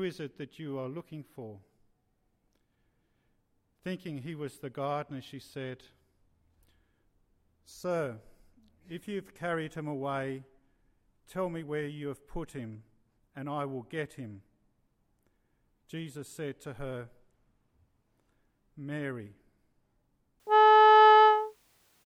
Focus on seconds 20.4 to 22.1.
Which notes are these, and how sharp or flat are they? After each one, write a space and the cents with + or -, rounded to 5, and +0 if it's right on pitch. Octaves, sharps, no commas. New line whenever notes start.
A4 -40